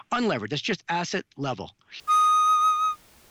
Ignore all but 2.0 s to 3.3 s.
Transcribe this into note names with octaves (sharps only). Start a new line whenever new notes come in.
D#6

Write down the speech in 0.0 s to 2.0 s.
unlevered. That's just asset level.